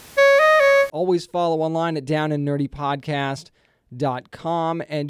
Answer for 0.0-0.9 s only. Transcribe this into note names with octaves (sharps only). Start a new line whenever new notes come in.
C#5
D#5
C#5